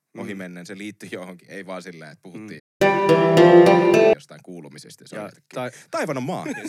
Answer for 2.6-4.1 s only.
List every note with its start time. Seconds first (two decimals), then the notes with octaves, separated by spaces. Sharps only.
2.81 G3
3.09 E3
3.37 F3
3.66 G3
3.94 A3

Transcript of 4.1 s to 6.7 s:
jostain kuulumisesta. Ja se Ja oli, tai- Taivan on maa.